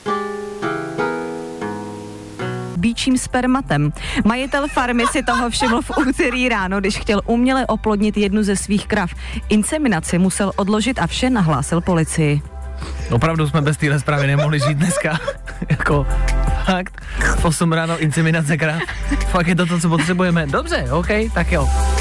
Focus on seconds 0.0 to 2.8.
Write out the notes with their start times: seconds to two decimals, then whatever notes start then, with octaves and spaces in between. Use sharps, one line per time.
0.06 G#3 G4 D5
0.62 C#3 E3 G4
0.98 B3 G#4 A#4 B4
1.61 G#2
2.39 B2 F#3